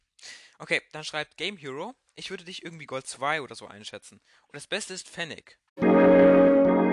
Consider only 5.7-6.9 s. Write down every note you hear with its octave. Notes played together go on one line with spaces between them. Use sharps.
F#3 A#3 C#4 D#4 G#4
F#3 A#3 D#4 G#4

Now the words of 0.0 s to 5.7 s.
Okay, dann schreibt Game Hero, ich würde dich irgendwie Gold 2 oder so einschätzen. Und das Beste ist Fennec.